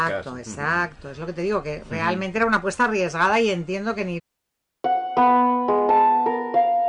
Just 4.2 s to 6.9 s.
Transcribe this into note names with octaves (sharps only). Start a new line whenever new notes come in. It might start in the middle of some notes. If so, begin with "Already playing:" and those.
F#5
B3
G#3
A5
A#4
F5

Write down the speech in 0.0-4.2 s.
políticas. exacto. Es lo que te digo, que realmente era una apuesta arriesgada y entiendo que ni